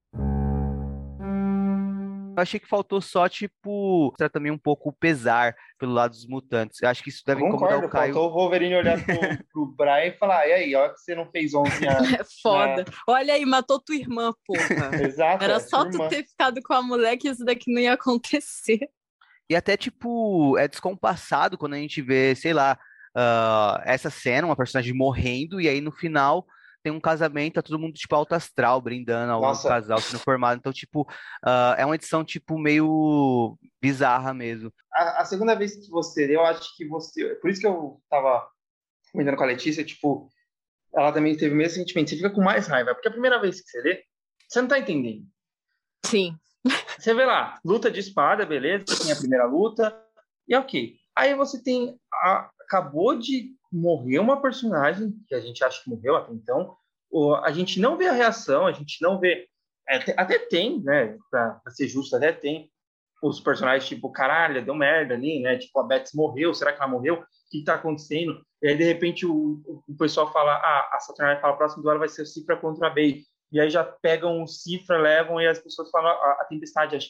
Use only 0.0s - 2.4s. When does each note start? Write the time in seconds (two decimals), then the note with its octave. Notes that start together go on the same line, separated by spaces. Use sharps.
0.15 C#2
1.22 G3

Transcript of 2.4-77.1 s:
Eu achei que faltou só, tipo, mostrar também um pouco o pesar pelo lado dos mutantes. Eu acho que isso deve Concordo, incomodar o Caio. Faltou o Wolverine olhar pro, pro Brian e falar, e aí, olha que você não fez 11 anos. É foda. Né? Olha aí, matou tua irmã, porra. Exato. Era só tu irmã. ter ficado com a mulher que isso daqui não ia acontecer. E até, tipo, é descompassado quando a gente vê, sei lá, uh, essa cena, uma personagem morrendo, e aí no final tem um casamento, tá todo mundo, tipo, alto astral, brindando ao Nossa. casal sendo formado. Então, tipo, uh, é uma edição, tipo, meio bizarra mesmo. A, a, segunda vez que você, eu acho que você. Por isso que eu tava comentando com a Letícia, tipo, ela também teve o mesmo sentimento. Você fica com mais raiva, porque a primeira vez que você lê, você não tá entendendo. Sim. Você vê lá, luta de espada, beleza, tem a primeira luta, e ok. Aí você tem. A, acabou de morrer uma personagem, que a gente acha que morreu até então. O, a gente não vê a reação, a gente não vê. É, até tem, né? Pra, ser justo, até tem os personagens tipo, caralho, deu merda ali, né? Tipo, a Betsy morreu, será que ela morreu? O que, tá acontecendo? E aí, de repente, o, o pessoal fala, ah, a Saturnine fala, próximo duelo vai ser o Cifra contra a Bey. E aí já pegam o Cifra, levam, e as pessoas falam, a, a Tempestade, acho